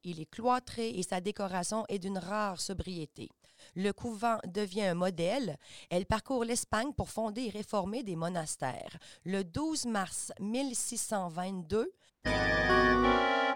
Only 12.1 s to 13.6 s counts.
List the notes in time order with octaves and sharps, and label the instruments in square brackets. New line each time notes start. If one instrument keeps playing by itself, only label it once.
[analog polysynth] G#1 B3 D6 [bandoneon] F2 [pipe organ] D#5 G#6 A6
[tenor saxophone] F#4
[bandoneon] C4 C#4 [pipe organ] A#4 D5 E5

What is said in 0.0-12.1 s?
Il est cloîtré et sa décoration est d'une rare sobriété. Le couvent devient un modèle. Elle parcourt l'Espagne pour fonder et réformer des monastères. Le 12 mars 1622,